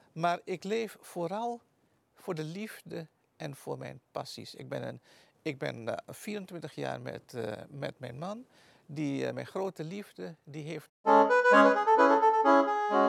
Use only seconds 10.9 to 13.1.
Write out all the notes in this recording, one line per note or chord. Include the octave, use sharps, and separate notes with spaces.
G#3 C#4 G#4 A4
B4
B4
G#3 C#4 G#4 C#5
B4
G#4
A4
C#4 E4 G#4 B4
A4
A4
A4
C#4 E4 G#4
G#4
G#3 C#4 F#4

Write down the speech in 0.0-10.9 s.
maar ik leef vooral voor de liefde en voor mijn passies. Ik ben, een, ik ben eh, 24 jaar met, eh, met mijn man. Die, eh, mijn grote liefde, die heeft